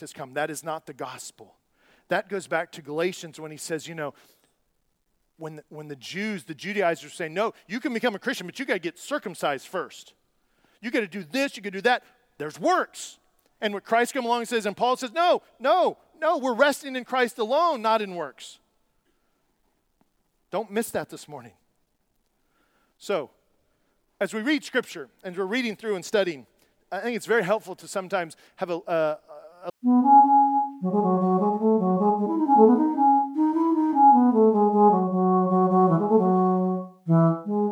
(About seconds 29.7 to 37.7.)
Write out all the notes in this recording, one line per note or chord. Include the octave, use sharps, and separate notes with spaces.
B3
C#4
C#4
F#3
G#3
F#3
F#3
G#3
G#3
A3
F#3
G#3
G#3
E4
D#4
C#4
A3
B3
D#4
C#4
D#4
E4
D#4
C#4
B3
A3
G#3
G#3
F#3
F#3
F#3
F#3
E3
G#3
A3
F#3
E3
G#3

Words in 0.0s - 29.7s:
has come. That is not the gospel. That goes back to Galatians when he says, you know, when the, when the Jews, the Judaizers say, no, you can become a Christian, but you got to get circumcised first. You got to do this, you got to do that. There's works. And what Christ comes along and says, and Paul says, no, no, no, we're resting in Christ alone, not in works. Don't miss that this morning. So, as we read Scripture and we're reading through and studying, I think it's very helpful to sometimes have a, a, a